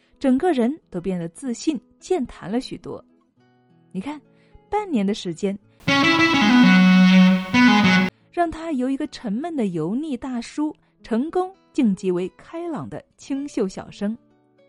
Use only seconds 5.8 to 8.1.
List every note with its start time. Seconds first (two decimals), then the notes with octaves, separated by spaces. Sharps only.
5.89 C#4
6.04 E4
6.19 E4
6.34 C#4
6.41 G#3
6.49 B3
6.63 F#3
7.54 B3
7.68 G#3
7.84 F#3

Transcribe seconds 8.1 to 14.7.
让他由一个沉闷的油腻大叔，成功晋级为开朗的清秀小生。